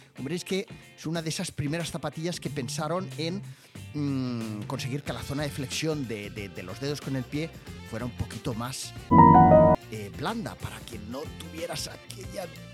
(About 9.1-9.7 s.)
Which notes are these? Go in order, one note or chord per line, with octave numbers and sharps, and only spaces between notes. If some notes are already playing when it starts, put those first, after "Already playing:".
Already playing: G#1 F#2 E3 A#3 B5
A#5
F#5
D#5